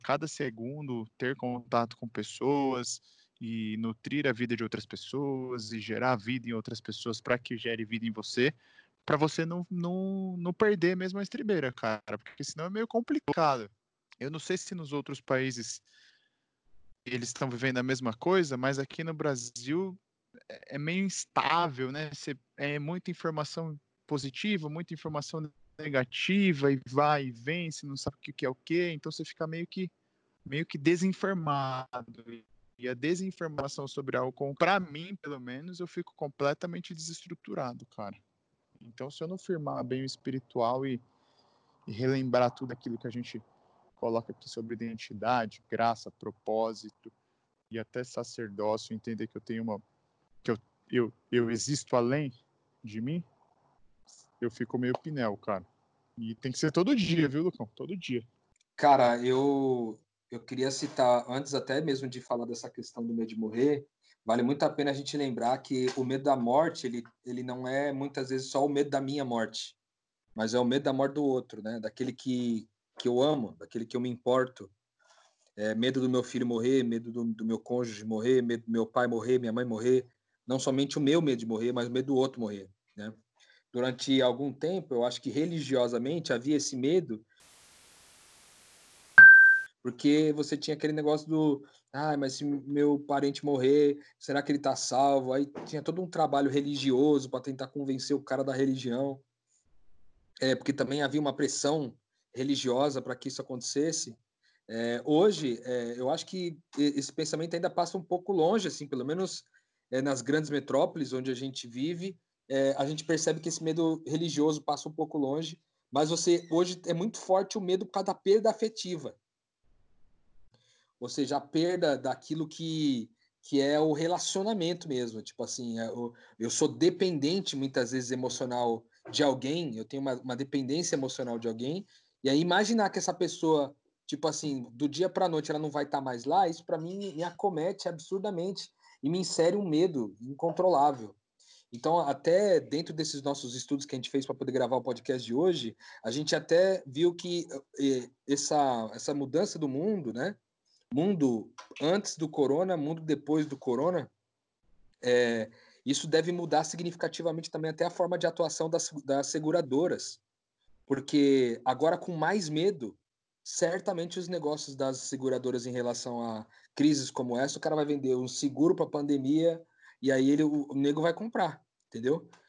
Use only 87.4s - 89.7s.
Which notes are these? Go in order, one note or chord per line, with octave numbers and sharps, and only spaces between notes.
G6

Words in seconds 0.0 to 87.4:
cada segundo ter contato com pessoas e nutrir a vida de outras pessoas e gerar vida em outras pessoas para que gere vida em você, para você não, não, não perder mesmo a estribeira, cara, porque senão é meio complicado. Eu não sei se nos outros países eles estão vivendo a mesma coisa, mas aqui no Brasil é, é meio instável, né? Você, é muita informação positiva, muita informação negativa e vai e vem, você não sabe o que é o que, então você fica meio que meio que desinformado. E a desinformação sobre algo, para mim, pelo menos, eu fico completamente desestruturado, cara. Então, se eu não firmar bem o espiritual e, e relembrar tudo aquilo que a gente coloca aqui sobre identidade, graça, propósito e até sacerdócio, entender que eu tenho uma que eu, eu, eu existo além de mim, eu fico meio pinel, cara. E tem que ser todo dia, viu, Lucão? Todo dia. Cara, eu eu queria citar antes até mesmo de falar dessa questão do medo de morrer, vale muito a pena a gente lembrar que o medo da morte, ele, ele não é muitas vezes só o medo da minha morte, mas é o medo da morte do outro, né? Daquele que que eu amo, daquele que eu me importo. É, medo do meu filho morrer, medo do, do, meu cônjuge morrer, medo do meu pai morrer, minha mãe morrer. Não somente o meu medo de morrer, mas o medo do outro morrer. Né? Durante algum tempo, eu acho que religiosamente havia esse medo,